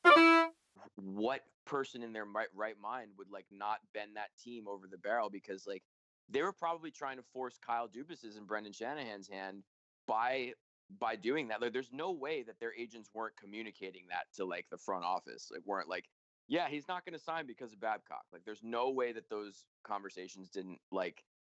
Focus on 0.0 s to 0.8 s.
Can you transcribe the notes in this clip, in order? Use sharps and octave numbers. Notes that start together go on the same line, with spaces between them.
F4
D5
E4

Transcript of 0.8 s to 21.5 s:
what person in their right right mind would like not bend that team over the barrel because like they were probably trying to force Kyle Dubas's and Brendan Shanahan's hand by by doing that. Like, there's no way that their agents weren't communicating that to like the front office. Like, weren't like, yeah, he's not going to sign because of Babcock. Like, there's no way that those conversations didn't like